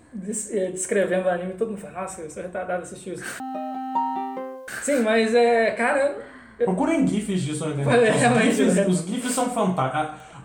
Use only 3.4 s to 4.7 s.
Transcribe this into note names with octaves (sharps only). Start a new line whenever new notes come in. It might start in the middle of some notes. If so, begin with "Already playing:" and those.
Already playing: C4
D#5
G5
A#5
G4
C5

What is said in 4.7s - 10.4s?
Sim, mas é. Cara, Procurem GIFs disso na É, internet. Né? os GIFs são fantásticos.